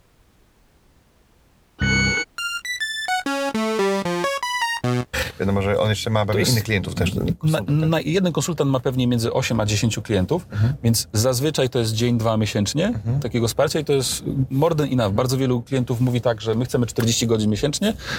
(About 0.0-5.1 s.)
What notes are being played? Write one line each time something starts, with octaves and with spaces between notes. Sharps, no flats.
C2 G2 F#6 C#7
F6
B6
A6
F#5
C#4
A3
G3
F3
C#5
B5
A#5
B2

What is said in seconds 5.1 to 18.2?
wiadomo, że on jeszcze ma pewnie jest- innych klientów też. Na, na, jeden konsultant ma pewnie między 8 a 10 klientów, więc zazwyczaj to jest dzień, dwa miesięcznie takiego wsparcia i to jest more than enough. Bardzo wielu klientów mówi tak, że my chcemy 40 godzin miesięcznie